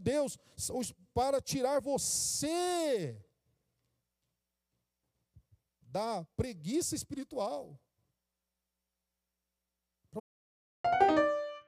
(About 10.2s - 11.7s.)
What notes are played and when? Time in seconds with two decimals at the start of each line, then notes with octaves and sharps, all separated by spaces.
10.84 F5
10.92 F#5
11.00 G4
11.08 D#4
11.16 D5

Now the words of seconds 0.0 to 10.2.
Deus para tirar você da preguiça espiritual para